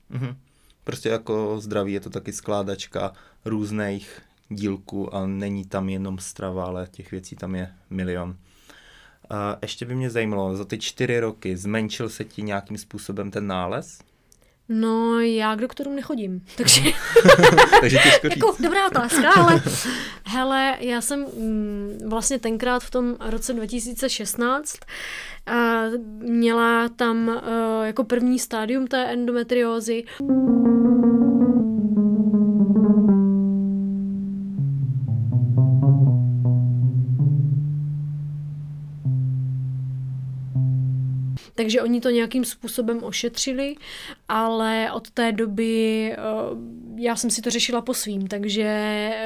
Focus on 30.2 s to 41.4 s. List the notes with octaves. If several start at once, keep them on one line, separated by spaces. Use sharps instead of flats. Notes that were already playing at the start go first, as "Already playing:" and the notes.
Already playing: C#4
C4
A#3
A#3
B3
A#3
C#4
B3
A3
G#3
G#3
A3
G#3
G3
A3
G#3
G3
C#3
B2
A2
B2
C3
C#3
B2
B2
C3
D3
C3
C3